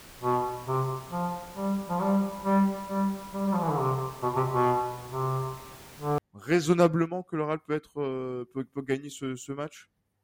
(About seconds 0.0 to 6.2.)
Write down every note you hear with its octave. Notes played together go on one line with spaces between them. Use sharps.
B2
C3
F3
G3
F3
G3
G3
G3
G3
G3
F3
E3
D3
C3
B2
C3
B2
C3
D3